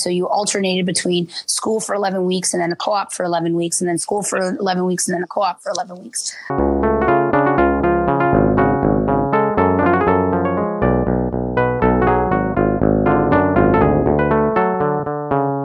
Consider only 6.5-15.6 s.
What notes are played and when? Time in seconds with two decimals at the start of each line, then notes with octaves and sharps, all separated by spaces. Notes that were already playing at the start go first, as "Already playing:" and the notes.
Already playing: C#3 F#4
6.58 C#2
6.83 A3
7.02 F#4
7.08 C#3 F4
7.33 C#3 D4
7.46 F#4
7.58 C#2 F4
7.83 F3 F4
8.08 C#3
8.20 F4
8.33 G#1
8.57 C#3 F#4
8.83 G#1
9.08 C#3
9.33 G#3 A4
9.57 F#2 A4
9.79 D4
9.83 F3 F4
9.93 F#4
10.01 G#4
10.07 F#2 A4
10.33 F3
10.45 C#5
10.57 G#3
10.82 B1 D5
11.07 B1
11.33 B1
11.57 B2 B4
11.82 B1 A4
12.02 F#4
12.07 F#3 G#4
12.31 G#1 F#4
12.57 G#1 F4
12.82 G#1
13.06 D3 F4
13.31 F#2 D4
13.56 G#1 F4
13.74 A4
13.81 D2 G#4
14.06 D2
14.19 B4
14.31 A3
14.56 F#3 A4
14.80 D3
15.06 D3
15.31 C#3